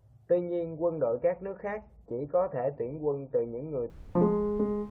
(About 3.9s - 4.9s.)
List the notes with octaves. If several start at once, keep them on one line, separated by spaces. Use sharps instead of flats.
F3
G#3
G#3